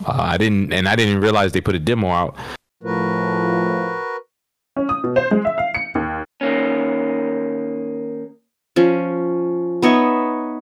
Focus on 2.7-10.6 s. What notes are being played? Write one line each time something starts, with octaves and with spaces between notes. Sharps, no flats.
A2 F3 F#4 A#4 B4
C#4
D#6
B2
C5
G#3
E5
F5
C#7
D#2
D#3 A#3 C#4
F3 C#4
B3 D#4 C#5 E5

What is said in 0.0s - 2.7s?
Uh, I didn't and I didn't realize they put a demo out